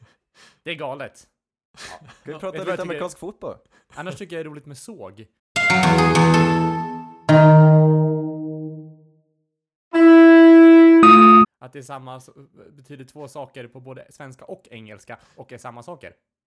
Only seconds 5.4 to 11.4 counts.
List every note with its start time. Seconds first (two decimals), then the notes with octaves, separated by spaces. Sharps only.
5.56 F5
5.70 F#3
5.83 E2
5.98 G#4
6.15 E2
6.34 A4
7.29 D#3
9.95 E4
11.03 A3 F4 D#6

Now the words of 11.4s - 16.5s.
Att det är samma, betyder två saker på både svenska och engelska och är samma saker.